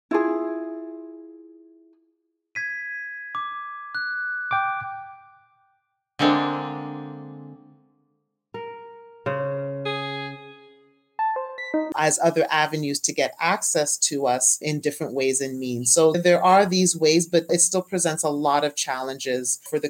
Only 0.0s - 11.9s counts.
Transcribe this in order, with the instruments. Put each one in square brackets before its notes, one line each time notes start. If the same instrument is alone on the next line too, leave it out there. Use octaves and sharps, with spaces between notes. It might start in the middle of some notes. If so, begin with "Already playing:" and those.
[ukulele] E4 F4 G#4
[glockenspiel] G#6 B6 D#7
D6
F#6
[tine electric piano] G5 D6
[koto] D3 G#3 A#3 C4 D4
[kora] A#4
C#3 C5
[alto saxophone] G#4
[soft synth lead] A5
C5
B6
D#4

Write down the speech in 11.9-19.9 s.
as other avenues to get access to us in different ways and means. So there are these ways, but it still presents a lot of challenges for the